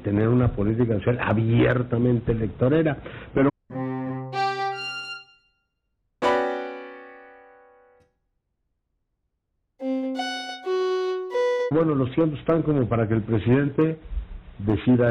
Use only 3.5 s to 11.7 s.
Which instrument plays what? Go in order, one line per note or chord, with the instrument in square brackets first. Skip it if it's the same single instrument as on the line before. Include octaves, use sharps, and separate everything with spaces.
[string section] C3
G4
F6
[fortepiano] B3 C#4 F#4 D5 G5 B5
[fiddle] C4
F#5
F#4
B4